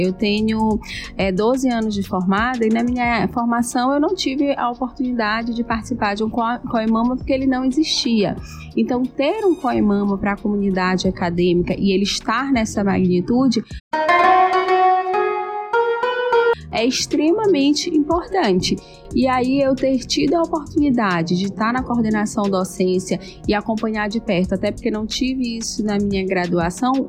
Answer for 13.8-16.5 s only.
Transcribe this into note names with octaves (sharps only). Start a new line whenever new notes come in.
D#4
F4
F4
F#4
F#4
F#4
G#4
A#4
B4
A#4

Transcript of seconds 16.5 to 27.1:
é extremamente importante. E aí, eu ter tido a oportunidade de estar na coordenação docência e acompanhar de perto, até porque não tive isso na minha graduação,